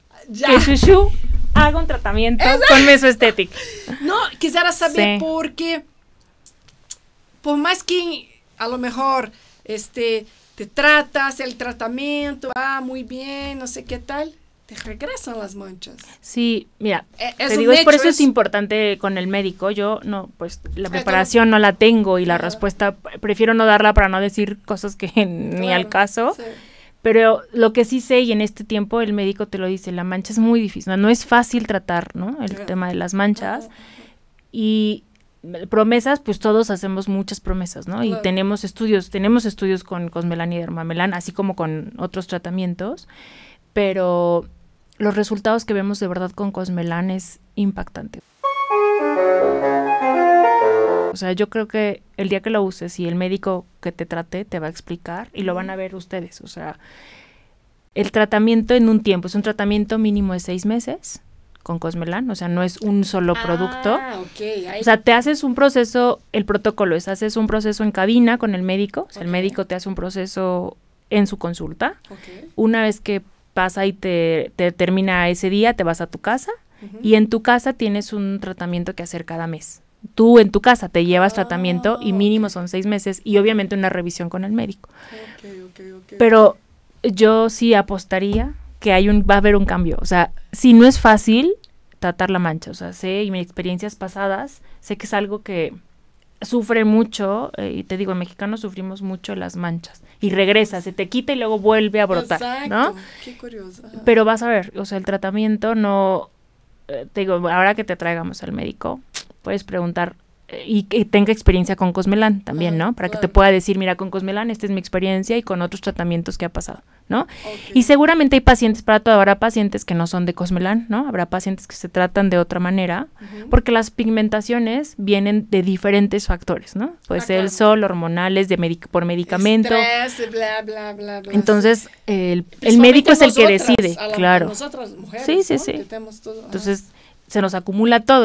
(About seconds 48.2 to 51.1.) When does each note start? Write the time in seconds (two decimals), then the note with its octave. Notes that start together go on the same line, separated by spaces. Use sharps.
48.43 C#6
48.71 G#4
48.99 D4
49.16 F#3
49.40 C#2
49.61 C#3
49.85 G#5
50.01 C4
50.14 F4
50.43 A#4
50.61 A2
50.86 F2